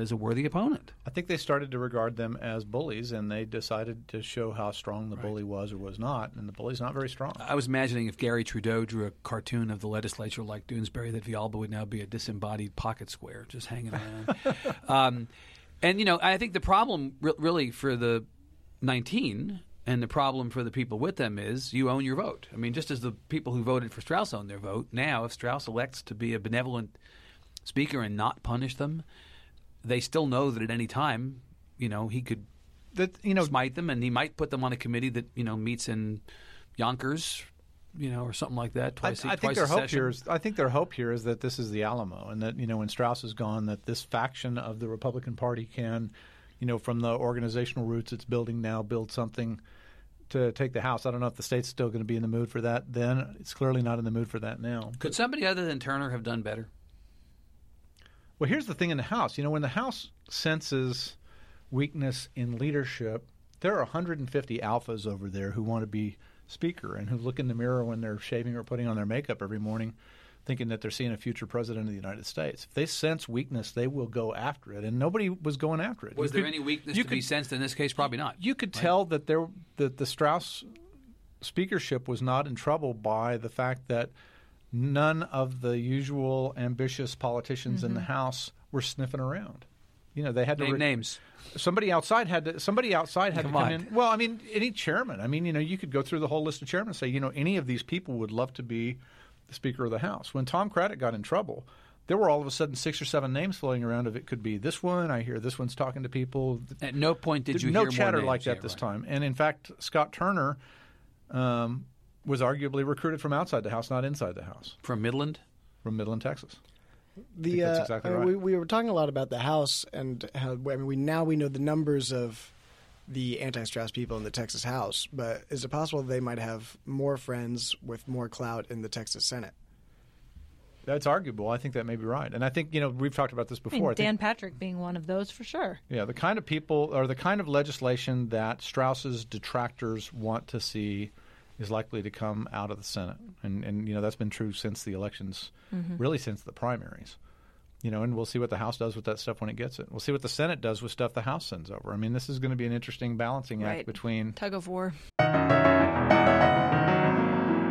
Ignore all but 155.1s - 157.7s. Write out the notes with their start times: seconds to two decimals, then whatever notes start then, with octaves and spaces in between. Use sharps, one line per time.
155.19 D#3 D#5 F#5
155.34 F#2 D#5
155.50 D#3 C#5 E5
155.64 F#2 C#5 E5
155.80 E2
155.96 E1
156.10 E2 D#5 F#5
156.26 E2 C#5 E5
156.41 F#1 D#5 F#5
156.57 F#1
156.72 D#3
156.88 F#3
157.03 G#1
157.17 A#3
157.33 G#1
157.48 E3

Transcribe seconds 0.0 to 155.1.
as a worthy opponent. I think they started to regard them as bullies, and they decided to show how strong the bully was or was not. And the bully's not very strong. I was imagining if Garry Trudeau drew a cartoon of the legislature like Doonesbury, that Villalba would now be a disembodied pocket square just hanging around. um, and, you know, I think the problem re- really for the 19 and the problem for the people with them is you own your vote. I mean, just as the people who voted for Straus own their vote, now if Straus elects to be a benevolent speaker and not punish them, they still know that at any time, you know, he could That you know, smite them, and he might put them on a committee that you know meets in Yonkers, you know, or something like that I, twice. a I think their hope session. here is. I think their hope here is that this is the Alamo, and that you know when Straus is gone, that this faction of the Republican Party can, you know, from the organizational roots it's building now, build something to take the House. I don't know if the state's still going to be in the mood for that. Then it's clearly not in the mood for that now. Could somebody other than Turner have done better? Well, here's the thing in the House. You know, when the House senses weakness in leadership, there are 150 alphas over there who want to be speaker and who look in the mirror when they're shaving or putting on their makeup every morning, thinking that they're seeing a future president of the United States. If they sense weakness, they will go after it, and nobody was going after it. Was You there could- any weakness you to be could- sensed in this case? Probably not. You could tell that there that the Straus speakership was not in trouble by the fact that none of the usual ambitious politicians in the mm-hmm. House were sniffing around. You know, they had to re- names. somebody outside had to somebody outside had Come to come on. in. Well, I mean, any chairman. I mean, you know, you could go through the whole list of chairmen and say, you know, any of these people would love to be the Speaker of the House. When Tom Craddick got in trouble, there were all of a sudden six or seven names floating around. Of it could be this one. I hear this one's talking to people. At no point did There's you no hear more chatter names. like that Yeah, this right. time. And in fact, Scott Turner um, was arguably recruited from outside the House, not inside the House, from Midland. from Midland, Texas. The think that's uh, exactly I right. we, we were talking a lot about the House and how I mean, we now we know the numbers of the anti-Straus people in the Texas House, but is it possible they might have more friends with more clout in the Texas Senate? That's arguable. I think that may be right. And I think, you know, we've talked about this I before. mean, I think- Dan Patrick being one of those for sure. Yeah, the kind of people or the kind of legislation that Straus's detractors want to see is likely to come out of the Senate, and and you know that's been true since the elections, mm-hmm. really since the primaries. You know, and we'll see what the House does with that stuff when it gets it. We'll see what the Senate does with stuff the House sends over. I mean, this is going to be an interesting balancing act between Tug of war.